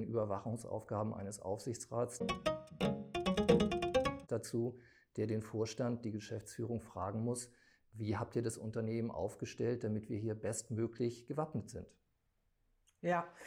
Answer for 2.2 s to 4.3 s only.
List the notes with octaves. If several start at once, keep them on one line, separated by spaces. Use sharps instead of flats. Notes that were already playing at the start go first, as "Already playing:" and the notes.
Already playing: G#2 F#3 A#3
F#4 F#5
D#4 D#5
F#2 C#3 G#3
F4
F#3 F#4
G#3 G#4
F2 D#3 G#3 A#3 A#4
G#3 G#4
F4
F4
C4 C5
C#4 C#5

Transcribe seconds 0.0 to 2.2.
Überwachungsaufgaben eines Aufsichtsrats